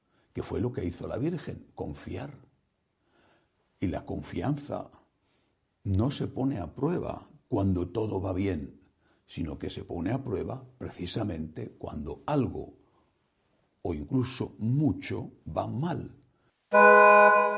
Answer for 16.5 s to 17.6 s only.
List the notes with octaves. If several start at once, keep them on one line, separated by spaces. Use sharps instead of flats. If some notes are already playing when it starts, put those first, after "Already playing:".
G#3 B4